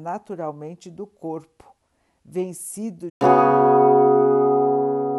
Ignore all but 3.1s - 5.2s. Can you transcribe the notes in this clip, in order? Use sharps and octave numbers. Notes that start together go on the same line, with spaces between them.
C#3 B3 F#4 G#4